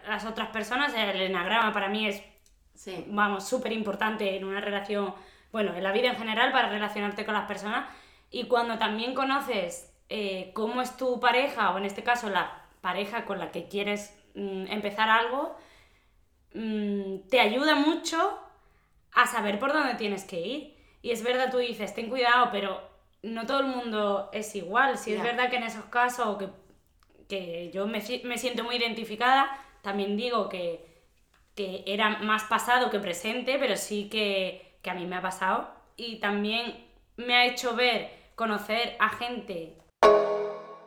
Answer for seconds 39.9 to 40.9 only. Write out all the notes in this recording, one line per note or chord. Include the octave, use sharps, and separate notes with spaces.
E3 G#3 C#5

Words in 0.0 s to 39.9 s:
las otras personas. El enagrama para mí es, Sí, vamos, súper importante en una relación, bueno, en la vida en general para relacionarte con las personas. Y cuando también conoces eh, cómo es tu pareja, o en este caso la pareja con la que quieres mm, empezar algo, mm, te ayuda mucho a saber por dónde tienes que ir. Y es verdad, tú dices, ten cuidado, pero no todo el mundo es igual. Si es verdad que en esos casos que, que yo me, me siento muy identificada, también digo que, que era más pasado que presente, pero sí que, que a mí me ha pasado. Y también me ha hecho ver, conocer a gente